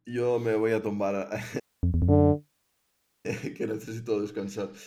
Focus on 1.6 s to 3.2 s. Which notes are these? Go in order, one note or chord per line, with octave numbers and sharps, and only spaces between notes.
F2
E2
F2
F#2 D3